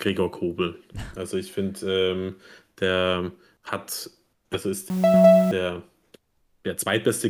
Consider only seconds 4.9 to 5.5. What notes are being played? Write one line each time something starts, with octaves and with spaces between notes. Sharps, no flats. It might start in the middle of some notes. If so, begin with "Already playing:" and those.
Already playing: F#3
E5
F#3
E5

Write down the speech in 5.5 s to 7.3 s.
der, der zweitbeste